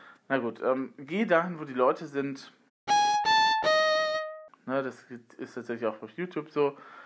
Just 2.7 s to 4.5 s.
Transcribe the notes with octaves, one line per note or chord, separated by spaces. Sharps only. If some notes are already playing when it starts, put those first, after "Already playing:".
G#5
A5
D#5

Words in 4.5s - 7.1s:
Ne, das ist tatsächlich auch auf YouTube so.